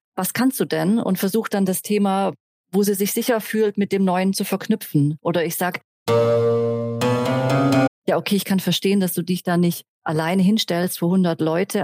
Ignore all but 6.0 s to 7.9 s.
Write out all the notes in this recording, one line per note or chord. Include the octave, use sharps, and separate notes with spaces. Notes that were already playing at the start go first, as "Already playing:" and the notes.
A#2
B2
C3
C#3
C3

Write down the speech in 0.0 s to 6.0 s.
was kannst du denn? Und versuche dann das Thema, wo sie sich sicher fühlt, mit dem Neuen zu verknüpfen. Oder ich sag,